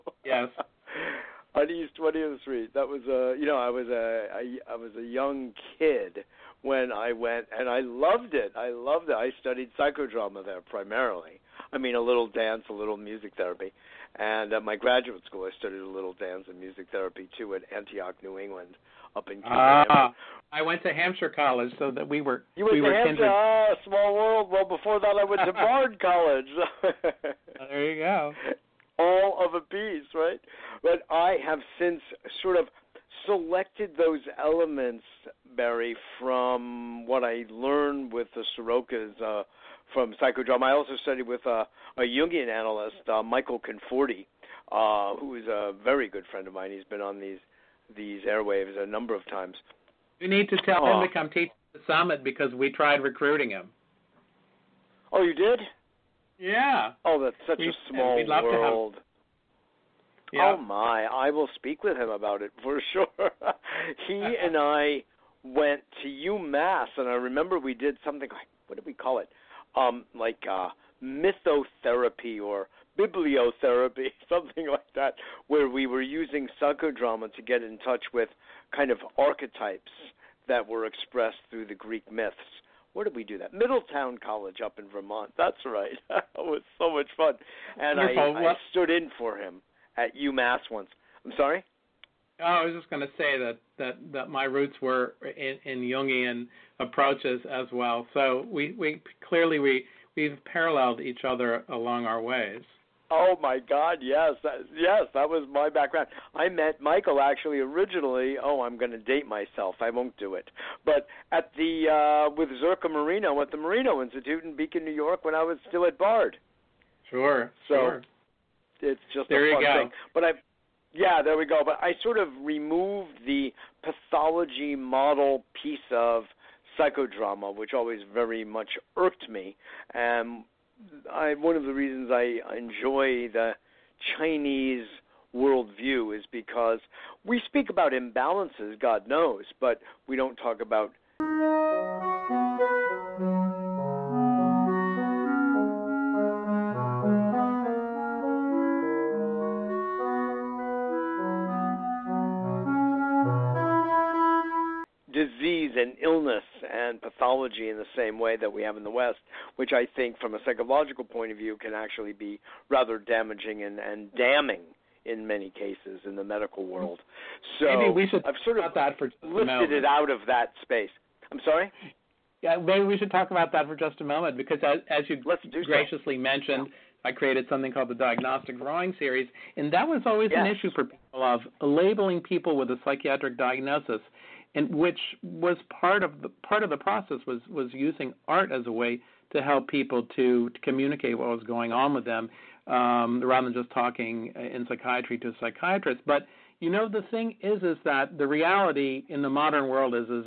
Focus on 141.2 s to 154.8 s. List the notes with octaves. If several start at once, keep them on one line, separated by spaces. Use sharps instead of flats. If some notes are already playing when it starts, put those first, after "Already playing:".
Already playing: D#4
D#5
F#3
F#4
B3
B4
F#3
F#3
F#3
C#3
B3
F#3
F#4
B3
C#4
G#3
C#4
G#3
G#3
B2
G#3
B3
A#3
C#4
C#4
E4
D#3
G#3
F#4
F#4
B3
B3
B4
E4
F#3
B3
B3
F#3
B2
C#4
C#4
B2
E4
E4
E4
E4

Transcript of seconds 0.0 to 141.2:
Yes. On East 20th Street. That was a, you know, I was a, I, I was a young kid when I went, and I loved it. I loved it. I studied psychodrama there primarily. I mean, a little dance, a little music therapy, and at my graduate school, I studied a little dance and music therapy too at Antioch, New England, up in Ah, I went to Hampshire College, so that we were you went we to were Hampshire, kindred. ah, small world. Well, before that, I went to Bard College. there you go. All of a piece, right? But I have since sort of selected those elements, Barry, from what I learned with the Sirokas uh, from psychodrama. I also studied with uh, a Jungian analyst, uh, Michael Conforti, uh, who is a very good friend of mine. He's been on these these airwaves a number of times. You need to tell him to come teach at the summit because we tried recruiting him. Oh, you did? Yeah. Oh, that's such We- a small we'd love to have- world. Yeah. Oh my, I will speak with him about it for sure. he and I went to UMass and I remember we did something like what did we call it? Um like uh mythotherapy or bibliotherapy, something like that, where we were using psychodrama to get in touch with kind of archetypes that were expressed through the Greek myths. Where did we do that? Middletown College up in Vermont. That's right. it was so much fun. And I, I stood in for him at UMass once. I'm sorry? Oh, I was just going to say that, that, that my roots were in, in Jungian approaches as well. So we, we clearly we we've paralleled each other along our ways. Oh my God, yes, that, yes, that was my background. I met Michael actually originally. Oh, I'm going to date myself. I won't do it. But at the uh with Zerka Moreno at the Moreno Institute in Beacon, New York, when I was still at Bard. Sure. So sure. it's just There a you go. thing. But I, yeah, there we go. But I sort of removed the pathology model piece of psychodrama, which always very much irked me. And I, one of the reasons I enjoy the Chinese worldview is because we speak about imbalances, God knows, but we don't talk about